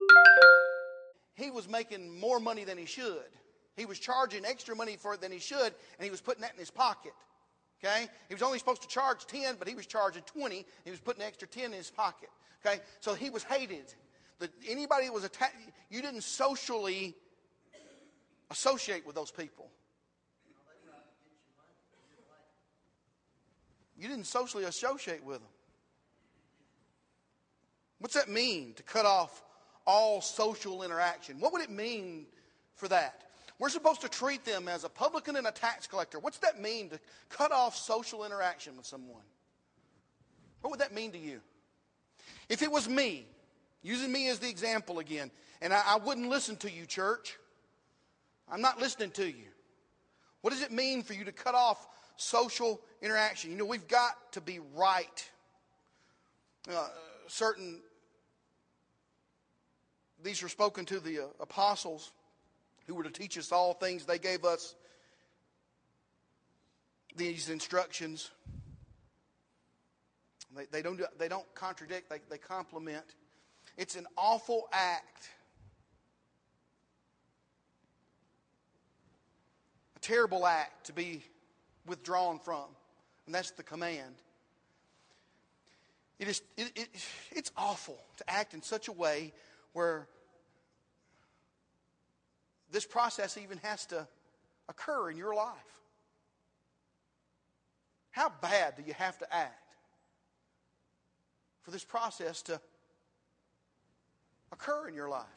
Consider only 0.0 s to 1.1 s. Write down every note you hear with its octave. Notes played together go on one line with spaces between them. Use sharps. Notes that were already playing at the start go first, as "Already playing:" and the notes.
Already playing: G4
F6
F5
G6
C5 F6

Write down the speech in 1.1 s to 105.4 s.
he was making more money than he should. He was charging extra money for it than he should, and he was putting that in his pocket. Okay? He was only supposed to charge 10, but he was charging 20. He was putting an extra 10 in his pocket. Okay? So he was hated. The, anybody that was attacked, you didn't socially associate with those people. You didn't socially associate with them. What's that mean to cut off all social interaction? What would it mean for that? We're supposed to treat them as a publican and a tax collector. What's that mean to cut off social interaction with someone? What would that mean to you? If it was me, using me as the example again, and I, I wouldn't listen to you, church, I'm not listening to you. What does it mean for you to cut off social interaction? You know, we've got to be right. Uh, certain, these were spoken to the uh, apostles who were to teach us all things. They gave us these instructions. They, they, don't, they don't contradict, they, they complement. It's an awful act a terrible act to be withdrawn from, and that's the command. It is, it, it, it's awful to act in such a way where this process even has to occur in your life. How bad do you have to act for this process to occur in your life?